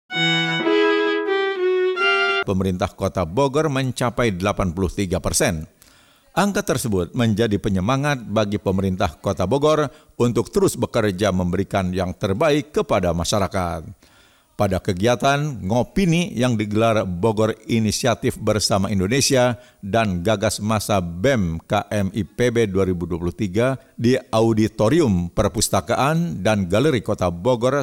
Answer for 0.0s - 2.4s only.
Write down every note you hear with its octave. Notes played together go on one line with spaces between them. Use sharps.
E3 F#5
E4 G#4
G4
F#4
G4 F5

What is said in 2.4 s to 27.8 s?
pemerintah kota Bogor mencapai 83 persen. Angka tersebut menjadi penyemangat bagi pemerintah kota Bogor untuk terus bekerja memberikan yang terbaik kepada masyarakat pada kegiatan Ngopini yang digelar Bogor Inisiatif Bersama Indonesia dan Gagas Masa BEM KMIPB 2023 di Auditorium Perpustakaan dan Galeri Kota Bogor